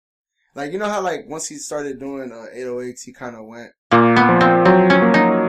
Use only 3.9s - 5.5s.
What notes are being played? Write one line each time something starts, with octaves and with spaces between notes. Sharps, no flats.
A#2 A#3
B3
F3
C4
F#3 C4
C#4
A#3
D#4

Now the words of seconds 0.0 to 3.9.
like you know how like once he started doing uh 808s, he kind of went